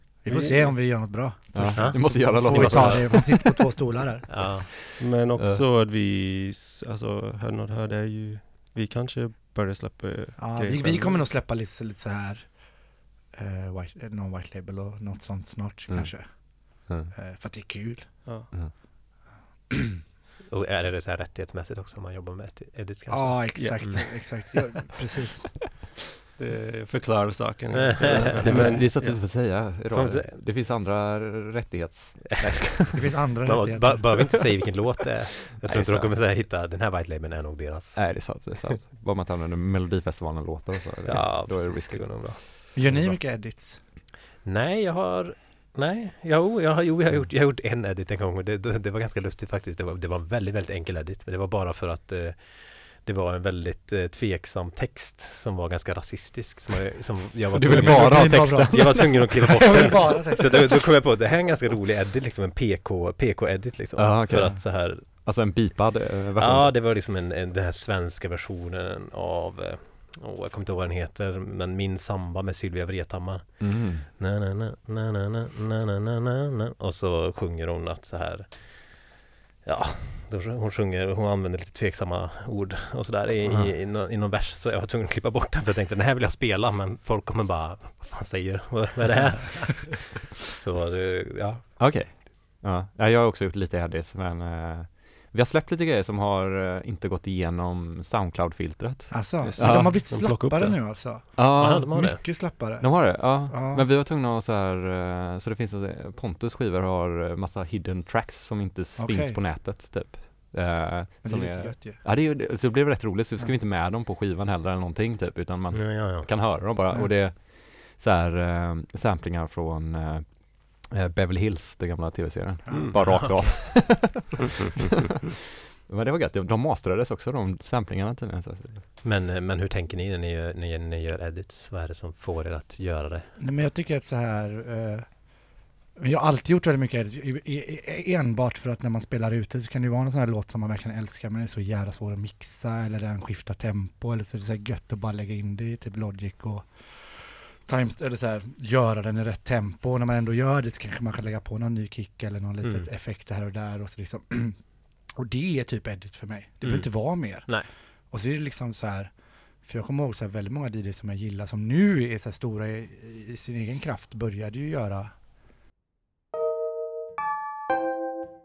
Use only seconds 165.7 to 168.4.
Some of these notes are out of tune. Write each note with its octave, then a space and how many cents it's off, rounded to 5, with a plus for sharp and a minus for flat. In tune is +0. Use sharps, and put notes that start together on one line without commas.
A#4 -20 D#5 +25
A5 -30 D6 -25
E4 +0 C5 +0 G5 +0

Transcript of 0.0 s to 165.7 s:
Vi får se om vi gör något bra. Ja. Ja. Du måste göra vi ta det, man sitter på två stolar där. Ja, Men också att vi, alltså hörd not hörd är ju, vi kanske börjar släppa Ja, grejer vi, vi kommer nog släppa lite, lite så här eh, white, eh, någon white label och något sånt snart Mm. kanske. Mm. Eh, för att det är kul. Ja. och är det så här rättighetsmässigt också om man jobbar med edi- edits kanske? Ja, exakt. Mm. exakt. Ja, precis. Det förklarar saken. Nej, men det är så att du ja. får säga man? Det finns andra rättighets... Det finns andra Man, rättigheter. ba, behöver inte säga vilken låt det är. Jag tror inte de kommer säga hitta den här White Labeln är nog deras. Nej det är sant, det är sant. Bara man inte använder Melodifestivalen-låtar och så. Ja, då är det risky. går nog bra. Gör ni mycket edits? Nej, jag har Nej, jo, jag har, jo, jag har, gjort, jag har gjort en edit en gång och det, det, det var ganska lustigt faktiskt. Det var, det var en väldigt, väldigt enkel edit. Men det var bara för att eh, det var en väldigt eh, tveksam text som var ganska rasistisk. Som jag, som jag var Du ville bara ha texten. Jag var tvungen att klippa bort Jag vill den. bara texten. Så då, då kom jag på att det här är en ganska rolig edit, liksom en PK, PK-edit liksom. Ja, okej. För att så här, Alltså en beepad eh, version. ja det var liksom en, en, den här svenska versionen av Åh, jag kommer inte ihåg vad den heter, men Min samba med Sylvia Vrethammar. Mm. Na, na, na, na, na, na, na, na, na, na, na. Och så sjunger hon att så här Ja, hon sjunger, hon använder lite tveksamma ord och sådär i, i, i, nå- i någon vers Så jag var tvungen att klippa bort den för jag tänkte den här vill jag spela men folk kommer bara Vad fan säger vad, vad är det här? så ja Okej. Ja. ja, jag har också gjort lite edits men eh, vi har släppt lite grejer som har eh, inte gått igenom Soundcloud-filtret. Alltså, så det. de har blivit De slappare det. nu alltså? Ja, de har det. Mycket slappare. De har det? Ja. Ja. Men vi var tvungna att så här, eh, så det finns, en- Pontus skivor har eh, massa hidden tracks som inte Okej. finns på nätet typ. Eh, Men det är lite är, gött ju. ja det, är så det blev rätt roligt, så ska Ja. vi inte med dem på skivan heller eller någonting typ, utan man Ja, ja, ja. kan höra dem bara. Ja. Och det är så här eh, samplingar från eh, eh, Beverly Hills, den gamla tv-serien. Mm. Bara rakt av. Men det var gött, de masterades också de samplingarna tydligen. Men, men hur tänker ni när ni, gör, när ni gör edits? Vad är det som får er att göra det? Nej men jag tycker att så här eh, jag har alltid gjort väldigt mycket edit, i- i- i- enbart för att när man spelar ute så kan det ju vara en sån här låt som man verkligen älskar men det är så jävla svår att mixa eller den skiftar tempo eller så är det så här gött att bara lägga in det i typ Logic och times, eller så här, göra den i rätt tempo och när man ändå gör det så kanske man kan lägga på någon ny kick eller någon litet Mm. effekt här och där och så liksom och det är typ edit för mig. Det Mm. behöver inte vara mer. Nej. Och så är det liksom så här för jag kommer ihåg så här väldigt många DJs som jag gillar som nu är så här stora i, i sin egen kraft började ju göra